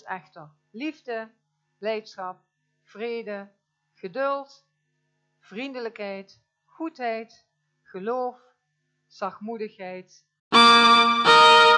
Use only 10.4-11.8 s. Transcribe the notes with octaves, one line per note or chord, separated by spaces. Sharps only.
A#3 D6
A#4 D#5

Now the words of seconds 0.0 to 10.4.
echter liefde, blijdschap, vrede, geduld, vriendelijkheid, goedheid, geloof, zachtmoedigheid